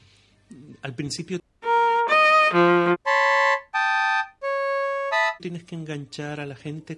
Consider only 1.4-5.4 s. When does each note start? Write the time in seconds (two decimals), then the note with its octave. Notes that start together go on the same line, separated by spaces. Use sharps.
1.65 A#4
2.08 D#5
2.53 F3
3.06 C#5 A5 B5 C6
3.74 G5 A5 D#6
4.43 C#5
5.12 E5 A5 B5 D#6 E6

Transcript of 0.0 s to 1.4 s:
Al principio